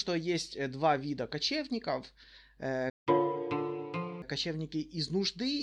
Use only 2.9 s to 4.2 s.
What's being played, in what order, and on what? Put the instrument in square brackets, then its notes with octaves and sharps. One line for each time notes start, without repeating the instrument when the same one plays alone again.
[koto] D3 [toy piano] F4 A#4 C#5 F5
[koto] D3
F3